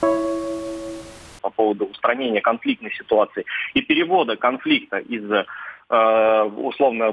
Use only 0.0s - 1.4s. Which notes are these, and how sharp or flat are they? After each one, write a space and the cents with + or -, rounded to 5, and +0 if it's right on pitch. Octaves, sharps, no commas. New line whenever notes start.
E4 +5 C#5 +5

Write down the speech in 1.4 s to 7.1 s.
по поводу устранения конфликтной ситуации и перевода конфликта из условно